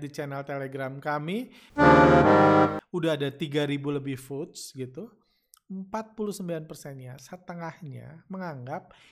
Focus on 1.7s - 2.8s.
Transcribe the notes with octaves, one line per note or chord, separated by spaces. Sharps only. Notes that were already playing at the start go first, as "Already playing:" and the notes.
D#2 C#3 F3 D4
G#2 D#3 G3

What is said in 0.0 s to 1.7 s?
di channel Telegram kami